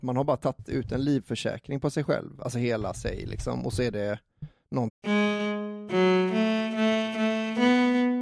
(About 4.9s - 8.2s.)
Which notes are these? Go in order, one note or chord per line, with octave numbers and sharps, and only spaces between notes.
G#3
F#3
A3
A3
A3
B3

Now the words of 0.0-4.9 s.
man har bara tagit ut en livförsäkring på sig själv, alltså hela sig liksom, och så är det någon